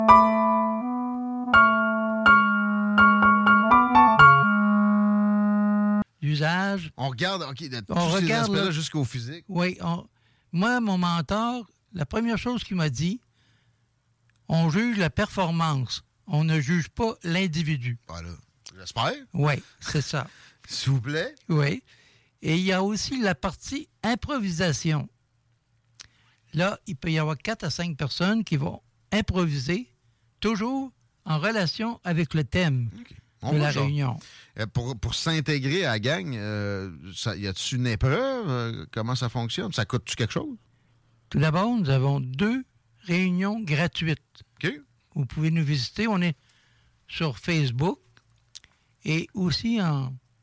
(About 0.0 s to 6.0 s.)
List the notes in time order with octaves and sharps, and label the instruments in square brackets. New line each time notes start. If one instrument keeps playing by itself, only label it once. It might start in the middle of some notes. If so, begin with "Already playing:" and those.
Already playing: [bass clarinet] A3
[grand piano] B5 D6
[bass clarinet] B3
B3
[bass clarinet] A3 [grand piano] C#6 F6
[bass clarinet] G#3 [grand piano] C#6 F6
[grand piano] C#6 F6
C#6 F6
C#6 F6
[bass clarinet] A3
[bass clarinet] B3 [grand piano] B5 D6
[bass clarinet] B3
[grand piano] A5 C#6
[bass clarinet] A3
[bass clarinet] D3 [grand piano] C#6 F6
[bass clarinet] C#3
G#3